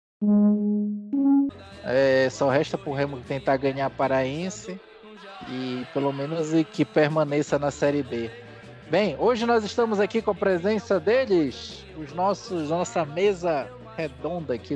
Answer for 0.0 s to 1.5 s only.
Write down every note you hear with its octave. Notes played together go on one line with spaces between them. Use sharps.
G#3
C#4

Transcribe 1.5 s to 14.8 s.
É, só resta para o Remo tentar ganhar a Paraense e pelo menos que permaneça na Série B. Bem, hoje nós estamos aqui com a presença deles, os nossos, nossa mesa redonda aqui